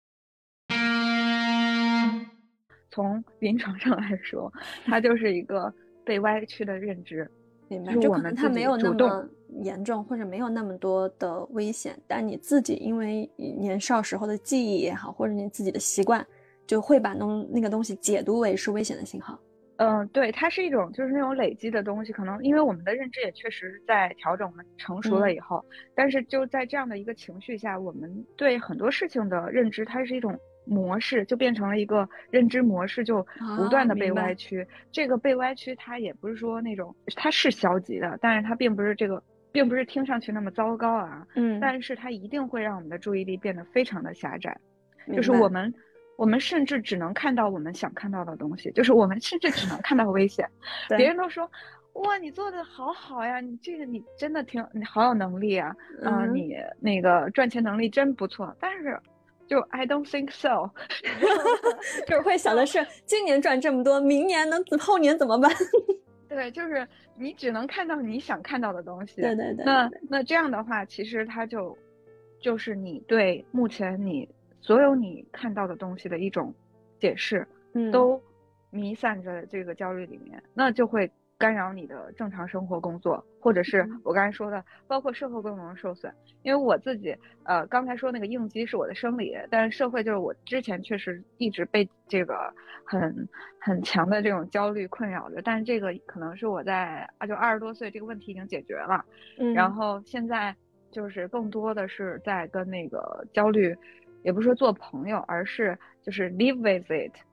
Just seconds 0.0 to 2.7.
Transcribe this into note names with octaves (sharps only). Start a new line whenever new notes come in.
A#3